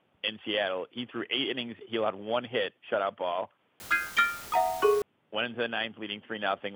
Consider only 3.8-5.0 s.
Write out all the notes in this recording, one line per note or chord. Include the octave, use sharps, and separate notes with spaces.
D#6 F6 G6 G#6 C7 D#7
D#6 F6 A6 A#6 D7 G7
E5 F#5 A#5 D#6
G#4 A4 C#6 F#6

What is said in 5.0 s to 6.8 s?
Went into the ninth, leading three nothing.